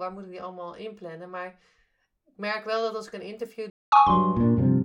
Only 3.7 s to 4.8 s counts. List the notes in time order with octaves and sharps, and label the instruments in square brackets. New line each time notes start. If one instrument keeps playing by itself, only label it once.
[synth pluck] G#5 C#6 D#6
[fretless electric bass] G2 F#3 [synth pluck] C6
[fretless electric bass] A#2 D4
G2 C3 F3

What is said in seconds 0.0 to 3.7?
waar moet ik die allemaal inplannen? Maar ik merk wel dat als ik een interview